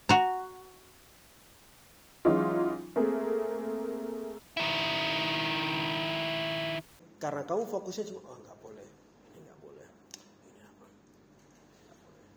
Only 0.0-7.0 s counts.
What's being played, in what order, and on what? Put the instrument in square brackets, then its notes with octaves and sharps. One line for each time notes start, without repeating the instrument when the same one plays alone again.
[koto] F#4 A#5
[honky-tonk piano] E3 F#3 G#3 C#4 D#4 F4
A3 A#3 C4 G#4
[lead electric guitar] D#3 E4